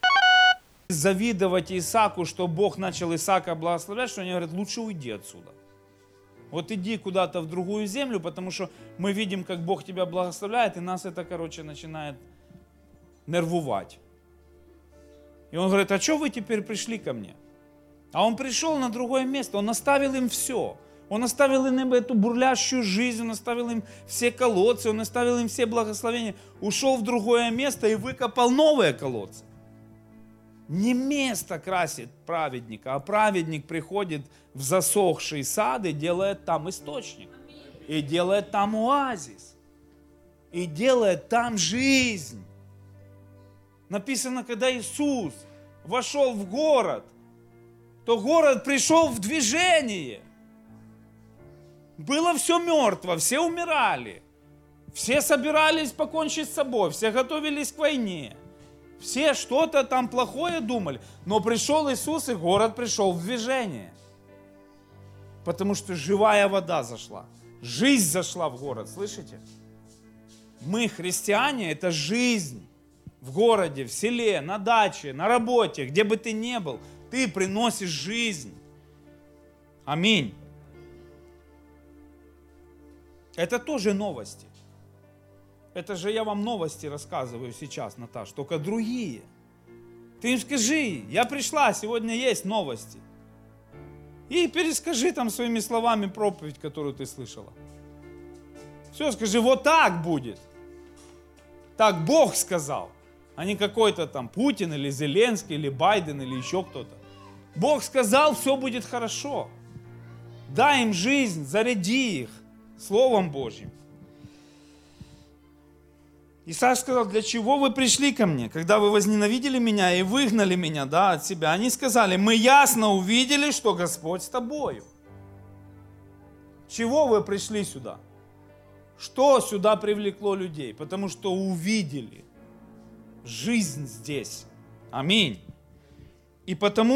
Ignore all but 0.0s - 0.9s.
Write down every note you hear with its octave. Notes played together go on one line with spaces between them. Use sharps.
F#5
C#6
G5
F#5